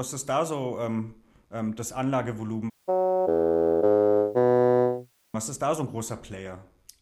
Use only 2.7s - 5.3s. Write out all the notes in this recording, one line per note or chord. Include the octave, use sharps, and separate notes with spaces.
F#3
E2
G#2
B2